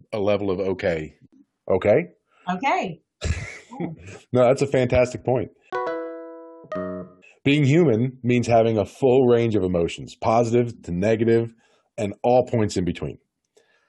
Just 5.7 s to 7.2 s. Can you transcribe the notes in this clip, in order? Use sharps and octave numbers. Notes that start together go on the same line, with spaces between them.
F#4 B4
E4 B4
F#2 D#5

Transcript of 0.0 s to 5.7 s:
a level of okay. Okay. Okay. no, that's a fantastic point.